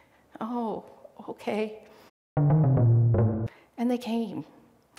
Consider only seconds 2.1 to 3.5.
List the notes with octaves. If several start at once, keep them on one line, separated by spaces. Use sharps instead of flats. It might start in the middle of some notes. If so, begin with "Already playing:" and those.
D3
D#3
C3
A#2
G#2
A2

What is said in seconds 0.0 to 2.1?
Oh, okay.